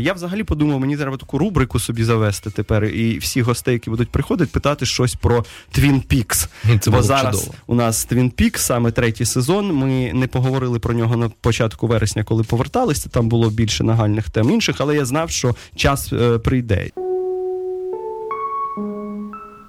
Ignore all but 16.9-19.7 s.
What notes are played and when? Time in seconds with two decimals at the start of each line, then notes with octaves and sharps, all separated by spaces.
16.97 F#4
17.93 A4
18.31 C#6
18.77 G#3
19.33 E6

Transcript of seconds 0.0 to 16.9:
Я взагалі подумав, мені треба таку рубрику собі завести тепер, і всі гостей, які будуть приходити, питати щось про Twin Peaks. Це Бо зараз чудово. у нас Twin Peaks, саме третій сезон. Ми не поговорили про нього на початку вересня, коли поверталися. Там було більше нагальних тем інших, але я знав, що час е, прийде.